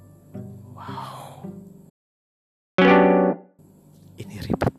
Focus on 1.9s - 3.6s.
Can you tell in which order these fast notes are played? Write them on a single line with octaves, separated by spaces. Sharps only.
F#3 C#4 B3 G4 D4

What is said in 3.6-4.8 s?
ini ribet